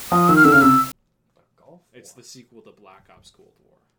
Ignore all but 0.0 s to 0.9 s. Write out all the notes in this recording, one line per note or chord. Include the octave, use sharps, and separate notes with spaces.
F3 D#6
D#3 E6
F6
D3 E6
C#3 F6
C3 E6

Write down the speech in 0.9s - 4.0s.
But Gulf. It's War. the sequel to Black Ops Cold War.